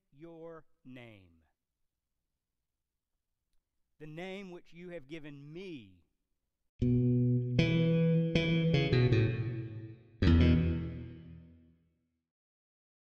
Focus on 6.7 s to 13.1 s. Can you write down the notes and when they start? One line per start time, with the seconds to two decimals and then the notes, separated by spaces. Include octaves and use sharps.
6.82 B2
7.59 E3
8.35 E3
8.74 C#3
8.92 B2
9.12 A2
10.22 F#2
10.27 E2
10.40 B2